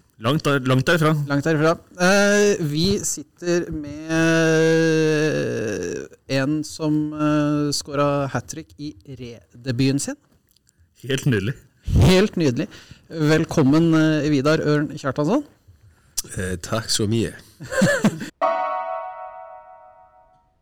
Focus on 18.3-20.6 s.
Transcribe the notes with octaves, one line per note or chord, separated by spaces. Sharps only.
D#5 E5 F#5 A#5 C#6 D#6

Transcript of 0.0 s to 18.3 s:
Langt, der, langt derfra. Langt herfra. Eh, vi sitter med en som uh, scora hat trick i redebuten sin. Helt nydelig. Helt nydelig. Velkommen, eh, Vidar Ørn Kjartansson. Uh, takk så mye.